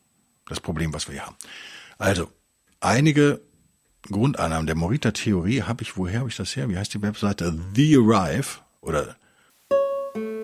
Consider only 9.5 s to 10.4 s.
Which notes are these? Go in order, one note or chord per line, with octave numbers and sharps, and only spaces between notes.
C#5
A3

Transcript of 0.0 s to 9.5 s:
das Problem, was wir hier haben. Also, einige Grundannahmen der Morita-Theorie habe ich, woher habe ich das her? Wie heißt die Webseite? The Arrive oder